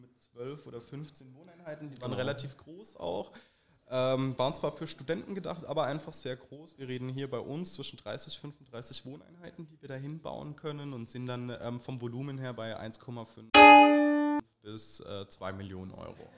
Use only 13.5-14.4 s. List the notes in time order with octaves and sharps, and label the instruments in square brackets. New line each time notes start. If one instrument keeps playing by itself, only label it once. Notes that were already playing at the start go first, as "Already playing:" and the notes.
[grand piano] D4 [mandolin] G#4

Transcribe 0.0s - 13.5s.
mit 12 oder 15 Wohneinheiten. Die waren relativ groß auch. Ähm, waren zwar für Studenten gedacht, aber einfach sehr groß. Wir reden hier bei uns zwischen 30 und 35 Wohneinheiten, die wir da hinbauen können und sind dann ähm, vom Volumen her bei 1,5